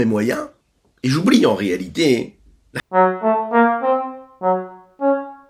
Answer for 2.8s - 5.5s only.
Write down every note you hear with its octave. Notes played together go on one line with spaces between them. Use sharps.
F#3
A3
A#3
C4
F#3
C#4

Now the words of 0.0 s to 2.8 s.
mes moyens et j'oublie en réalité la